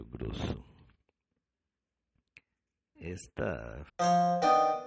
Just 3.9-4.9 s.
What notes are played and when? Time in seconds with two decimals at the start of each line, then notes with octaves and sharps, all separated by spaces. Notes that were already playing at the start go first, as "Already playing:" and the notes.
3.99 F3 C5 C#5
4.42 D#3 B3 D4 G5